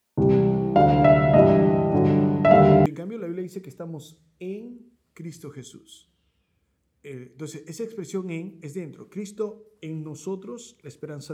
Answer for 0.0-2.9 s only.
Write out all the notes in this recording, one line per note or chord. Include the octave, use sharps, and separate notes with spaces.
C2 C3 E3 G3
D2 D3 F#3 F5
E5
G2 E3 G3 D#5
G2 D3 F#3
E5
D#2 D3 G3 F5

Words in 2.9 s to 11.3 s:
en cambio la Biblia dice que estamos en Cristo Jesús. Eh, entonces, esa expresión en es dentro. Cristo en nosotros, la esperanza